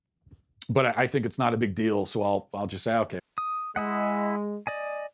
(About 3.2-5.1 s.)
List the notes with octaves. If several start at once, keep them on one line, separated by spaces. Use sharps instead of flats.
D#6
G#3 E4 D#5 F#5
D5 D#5 G#5